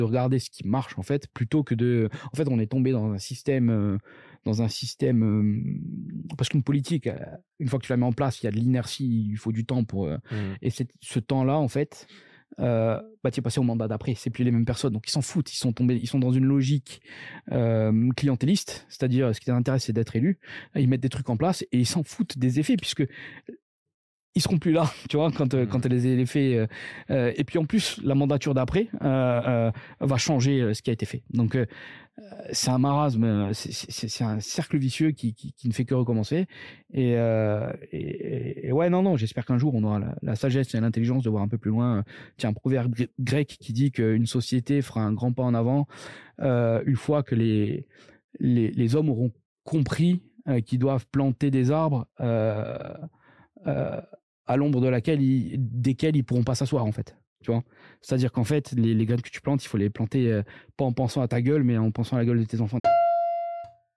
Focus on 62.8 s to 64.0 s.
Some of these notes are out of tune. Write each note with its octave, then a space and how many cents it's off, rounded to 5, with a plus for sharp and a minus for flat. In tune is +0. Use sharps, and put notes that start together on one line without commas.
F5 -35